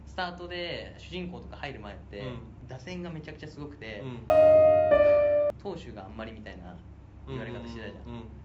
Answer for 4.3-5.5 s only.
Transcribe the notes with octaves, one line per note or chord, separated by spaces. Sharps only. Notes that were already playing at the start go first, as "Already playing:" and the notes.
Already playing: D#5 F5
D5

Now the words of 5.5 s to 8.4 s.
投手があんまりみたいな言われ方してたじゃん、うんうんうん